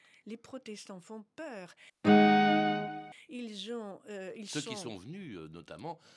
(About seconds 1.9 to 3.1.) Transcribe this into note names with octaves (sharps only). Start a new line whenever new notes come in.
D#2 G#3 D#4 F#5